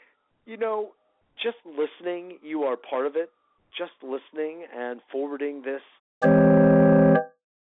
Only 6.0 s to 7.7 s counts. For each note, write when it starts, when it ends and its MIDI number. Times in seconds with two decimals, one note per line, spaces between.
6.23 7.15 52
6.23 7.15 56
6.23 7.15 60
6.23 7.15 67
6.23 7.15 72
6.23 7.15 73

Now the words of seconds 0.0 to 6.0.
you know, just listening, you are part of it. Just listening and forwarding this